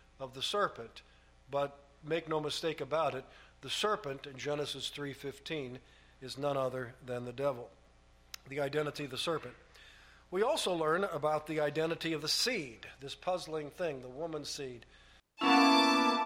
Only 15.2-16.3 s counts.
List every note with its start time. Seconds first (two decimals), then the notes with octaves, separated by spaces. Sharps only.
15.41 A#3 B3 C#4 E4 A5 D6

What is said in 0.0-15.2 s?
of the serpent. But make no mistake about it, the serpent in Genesis 3:15 is none other than the devil the identity of the serpent. We also learn about the identity of the seed, this puzzling thing, the woman's seed.